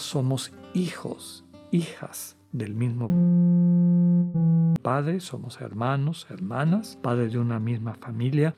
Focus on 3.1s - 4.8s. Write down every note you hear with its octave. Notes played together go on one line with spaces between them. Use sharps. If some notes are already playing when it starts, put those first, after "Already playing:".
Already playing: F3
E3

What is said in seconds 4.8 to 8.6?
Padre, somos hermanos, hermanas, Padre de una misma familia,